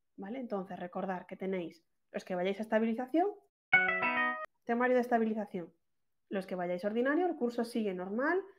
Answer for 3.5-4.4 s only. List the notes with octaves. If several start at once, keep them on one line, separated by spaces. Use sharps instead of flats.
F#3 F#5
E5
B3 D#4 E5
D#5